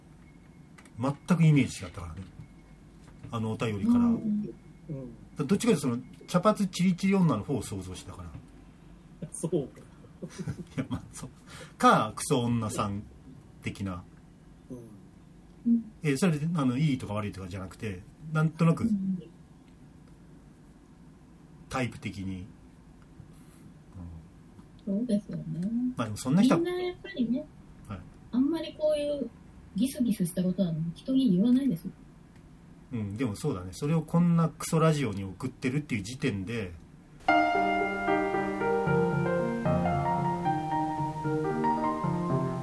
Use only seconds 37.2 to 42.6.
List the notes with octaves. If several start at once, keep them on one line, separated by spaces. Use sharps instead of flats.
D#4 F5
G3
G3
D#4 G4
G3 G4
G3 A#4
F3 A#4
F3
C5
A#3
F2 D#5
F5
F3
A#5
F3
A#5
D#3 G5
D#4 A#5
D#3 A#5
D#3 A#4
G4
A#3
A#5
D#4
C6
F3
C3